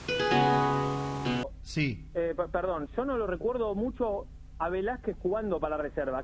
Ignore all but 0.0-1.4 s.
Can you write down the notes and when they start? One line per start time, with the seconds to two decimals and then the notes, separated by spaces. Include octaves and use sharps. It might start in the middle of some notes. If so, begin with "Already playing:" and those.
0.08 B4
0.19 G#4
0.31 C#3 G#3 B3 F#4
1.25 B2 B3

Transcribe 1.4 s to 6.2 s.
Sí, eh, perdón, yo no lo recuerdo mucho a Velázquez jugando para la reserva.